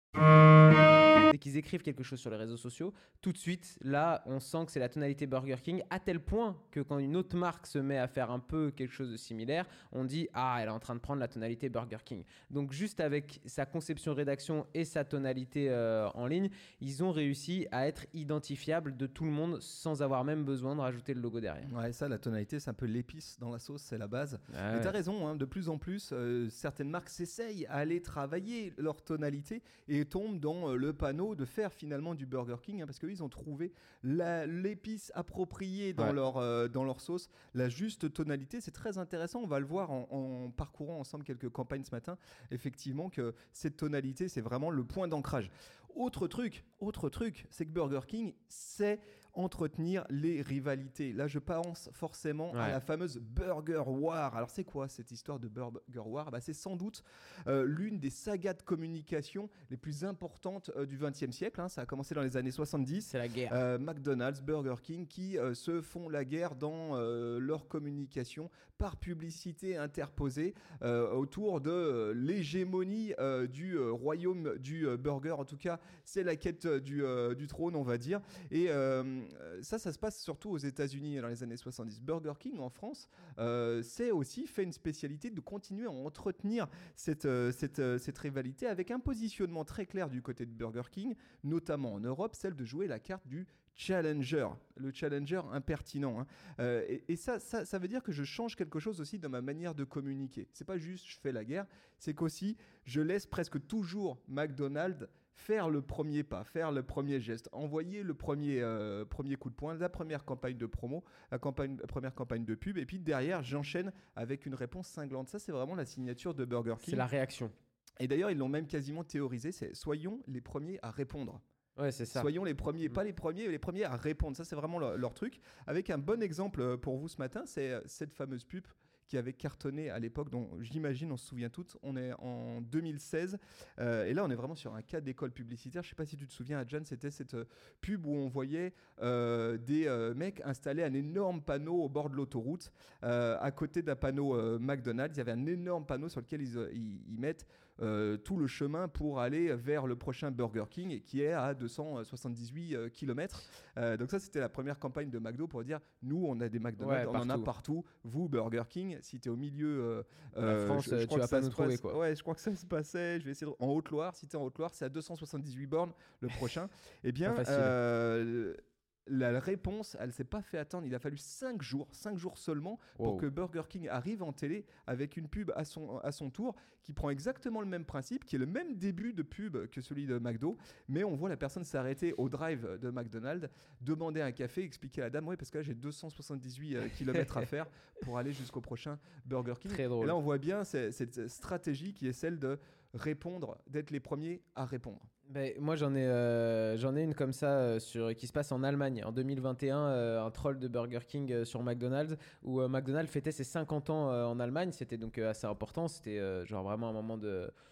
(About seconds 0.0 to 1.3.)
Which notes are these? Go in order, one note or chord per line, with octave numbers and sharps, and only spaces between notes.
D#3
D#4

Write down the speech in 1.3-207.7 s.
écrivent quelque chose sur les réseaux sociaux, tout de suite, là, on sent que c'est la tonalité Burger King, à tel point que quand une autre marque se met à faire un peu quelque chose de similaire, on dit Ah, elle est en train de prendre la tonalité Burger King. Donc, juste avec sa conception-rédaction et sa tonalité euh, en ligne, ils ont réussi à être identifiables de tout le monde sans avoir même besoin de rajouter le logo derrière. Ouais, ça, la tonalité, c'est un peu l'épice dans la sauce, c'est la base. Ah Mais ouais. t'as raison, hein, de plus en plus, euh, certaines marques s'essayent à aller travailler leur tonalité et tombent dans euh, le panneau de faire finalement du Burger King, hein, parce qu'ils ont trouvé l'épice appropriée dans, Ouais. leur, euh, dans leur sauce, la juste tonalité. C'est très intéressant, on va le voir en, en parcourant ensemble quelques campagnes ce matin, effectivement, que cette tonalité, c'est vraiment le point d'ancrage. Autre truc, autre truc, c'est que Burger King sait entretenir les rivalités. Là, je pense forcément à la fameuse Burger War. Alors, c'est quoi cette histoire de Burger War? Bah, C'est sans doute euh, l'une des sagas de communication les plus importantes euh, du XXe siècle. hein. Ça a commencé dans les années 70. C'est la guerre. Euh, McDonald's, Burger King qui euh, se font la guerre dans euh, leur communication par publicité interposée autour de l'hégémonie du royaume du burger. En tout cas, c'est la quête du, du trône, on va dire. Et ça, ça se passe surtout aux États-Unis dans les années 70. Burger King en France, c'est aussi fait une spécialité de continuer à entretenir cette, cette, cette rivalité avec un positionnement très clair du côté de Burger King, notamment en Europe, celle de jouer la carte du challenger, le challenger impertinent. hein. Euh, et ça, ça veut dire que je change quelque chose aussi dans ma manière de communiquer. C'est pas juste je fais la guerre, c'est qu'aussi je laisse presque toujours McDonald's faire le premier pas, faire le premier geste, envoyer le premier, euh, premier coup de poing, la première campagne de promo, la, campagne, la première campagne de pub, et puis derrière j'enchaîne avec une réponse cinglante. Ça c'est vraiment la signature de Burger King. C'est la réaction. Et d'ailleurs ils l'ont même quasiment théorisé, c'est soyons les premiers à répondre. Ouais, c'est ça. Soyons les premiers, Mm. pas les premiers, mais les premiers à répondre. Ça, c'est vraiment leur, leur truc. Avec un bon exemple euh, pour vous ce matin, c'est euh, cette fameuse pub qui avait cartonné à l'époque, dont j'imagine on se souvient toutes. On est en 2016 euh, et là on est vraiment sur un cas d'école publicitaire. Je sais pas si tu te souviens, Adjan, c'était cette euh, pub où on voyait euh, des euh, mecs installer un énorme panneau au bord de l'autoroute euh, à côté d'un panneau euh, McDonald's. Il y avait un énorme panneau sur lequel ils, ils- ils mettent euh, tout le chemin pour aller vers le prochain Burger King qui est à 278 km. Euh, donc ça c'était la première campagne de McDo pour dire nous on a des McDonald's, Ouais, on en a partout. Vous Burger King, si tu es au milieu euh, La euh, France, je- je tu crois vas que ça pas nous se trouver, passe- quoi. Ouais, je crois que ça se passait. Je vais essayer de- en Haute-Loire. Si tu es en Haute-Loire, c'est à 278 bornes le prochain. Eh bien, euh, la réponse, elle s'est pas fait attendre. Il a fallu 5 jours, 5 jours seulement, pour Wow. que Burger King arrive en télé avec une pub à son, à son tour, qui prend exactement le même principe, qui est le même début de pub que celui de McDo, mais on voit la personne s'arrêter au drive de McDonald's, demander un café, expliquer à la dame, oui, parce que là j'ai 278 km à faire pour aller jusqu'au prochain Burger King. Très Et drôle. là, on voit bien cette stratégie qui est celle de répondre, d'être les premiers à répondre. Ben, moi, j'en ai, euh, ai une comme ça euh, sur, qui se passe en Allemagne. En 2021, euh, un troll de Burger King euh, sur McDonald's, où McDonald's fêtait ses 50 ans en Allemagne. C'était donc assez important. C'était genre vraiment un moment de,